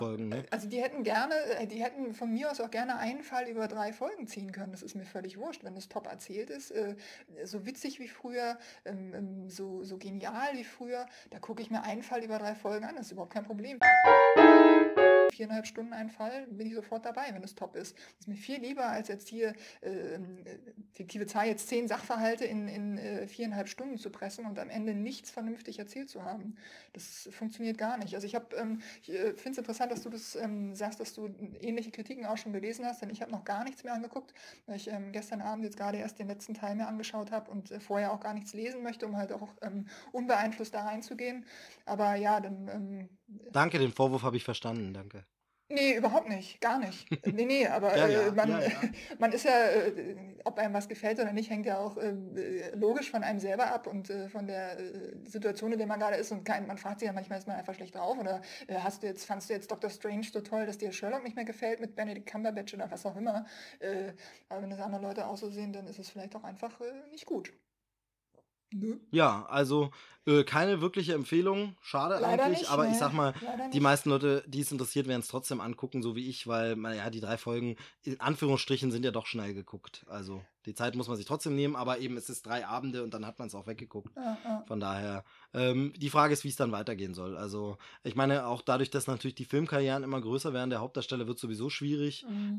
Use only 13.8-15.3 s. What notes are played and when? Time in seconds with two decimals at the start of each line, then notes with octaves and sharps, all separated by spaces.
13.81 F#5 A6 C7
14.04 A#4 C#5 G5 B5
14.36 D#4 E4 G#4 A4 E5 G5
14.96 F#4 G#4 C#5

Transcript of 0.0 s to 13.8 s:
Folgen. Ne? Also die hätten gerne, äh, die hätten von mir aus auch gerne einen Fall über drei Folgen ziehen können. Das ist mir völlig wurscht, wenn es top erzählt ist. Äh, so witzig wie früher, ähm, ähm, so, so genial wie früher, da gucke ich mir einen Fall über drei Folgen an. Das ist überhaupt kein Problem.